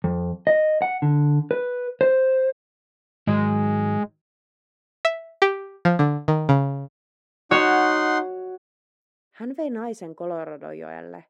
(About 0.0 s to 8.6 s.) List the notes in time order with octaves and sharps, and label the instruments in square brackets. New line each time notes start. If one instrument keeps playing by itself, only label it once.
[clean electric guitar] F2
D#5
F#5
D3
B4
C5
[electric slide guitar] G#2 D#3 F#3 [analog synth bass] G#3
[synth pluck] E5
G4
F3
D3
D#3
C#3
[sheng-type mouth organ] D#4 F#5 C6 [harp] F#4 C#5